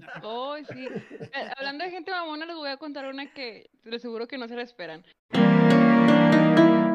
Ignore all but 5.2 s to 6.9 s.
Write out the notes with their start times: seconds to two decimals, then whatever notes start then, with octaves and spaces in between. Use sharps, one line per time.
5.34 E3 G3 A#3 C4
5.70 C#4
6.08 D4
6.32 D#4
6.57 E4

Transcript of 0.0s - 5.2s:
Oh, sí. Eh, Hablando de gente mamona, les voy a contar una que les seguro que no se la esperan.